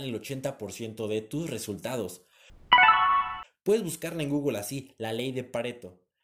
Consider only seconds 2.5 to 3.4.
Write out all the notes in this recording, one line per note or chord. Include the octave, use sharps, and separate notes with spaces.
B5
F#5
A5
E6
C#6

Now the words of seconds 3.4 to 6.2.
Puedes buscarla en Google así, la ley de Pareto.